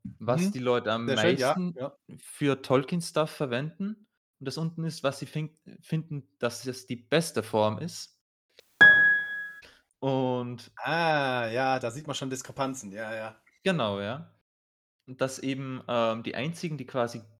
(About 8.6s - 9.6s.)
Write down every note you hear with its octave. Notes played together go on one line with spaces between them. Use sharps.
G#6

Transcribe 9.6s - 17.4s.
Und Ah, ja, da sieht man schon Diskrepanzen. Ja, ja. Genau, ja. Und dass eben, ähm, die einzigen, die quasi